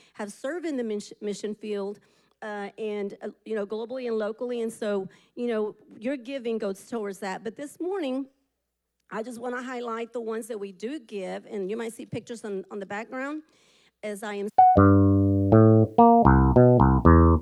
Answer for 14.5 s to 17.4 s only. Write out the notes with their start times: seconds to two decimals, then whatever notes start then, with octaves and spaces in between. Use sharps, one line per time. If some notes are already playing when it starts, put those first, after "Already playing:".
14.58 F#5
14.77 G2
15.52 A2
15.98 A#3
16.25 C2
16.56 B2
16.80 C2
17.05 E2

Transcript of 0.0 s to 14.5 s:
have served in the mission field. Uh, and uh, you know globally and locally and so you know your giving goes towards that but this morning i just want to highlight the ones that we do give and you might see pictures on, on the background as i am